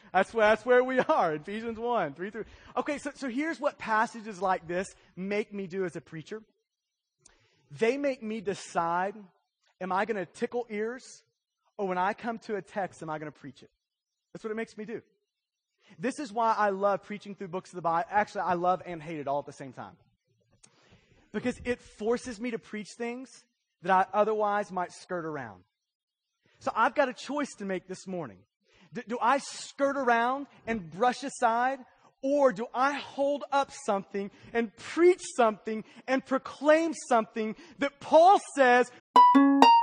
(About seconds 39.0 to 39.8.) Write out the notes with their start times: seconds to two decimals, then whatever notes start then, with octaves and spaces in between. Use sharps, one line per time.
39.16 B5
39.35 C#4
39.62 A#5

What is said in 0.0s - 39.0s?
That's where, that's where we are. Ephesians 1, 3 through. Okay, so, so here's what passages like this make me do as a preacher. They make me decide, am I going to tickle ears? Or when I come to a text, am I going to preach it? That's what it makes me do. This is why I love preaching through books of the Bible. Actually, I love and hate it all at the same time. Because it forces me to preach things that I otherwise might skirt around. So I've got a choice to make this morning. Do, do I skirt around and brush aside? Or do I hold up something and preach something and proclaim something that Paul says